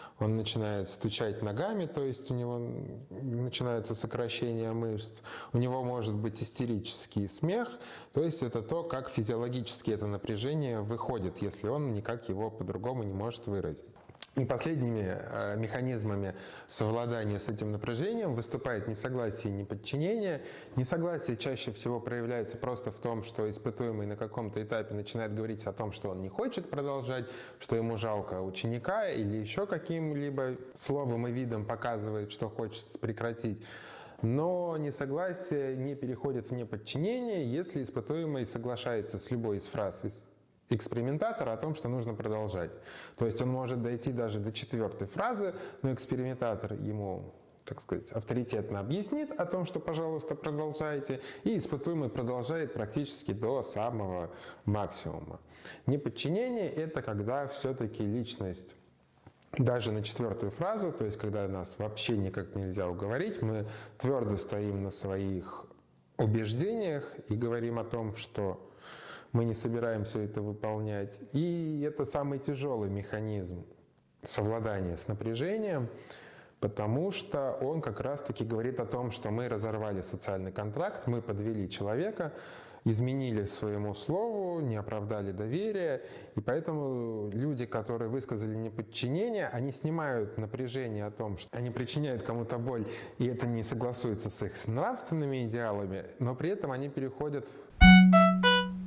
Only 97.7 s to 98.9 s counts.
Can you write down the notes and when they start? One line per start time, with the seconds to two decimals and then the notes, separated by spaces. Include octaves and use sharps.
97.81 F#3 F#5
98.13 E5
98.44 B4